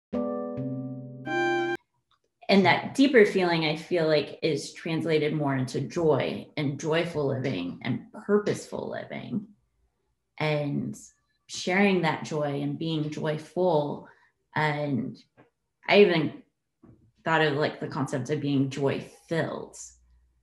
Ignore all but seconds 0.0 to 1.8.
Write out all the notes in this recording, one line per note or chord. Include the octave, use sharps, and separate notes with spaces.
G#3 B3 D5
C3
D#4 F4 G5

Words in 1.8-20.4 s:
and that deeper feeling i feel like is translated more into joy and joyful living and purposeful living. And sharing that joy and being joyful. And i even thought of like the concept of being joy filled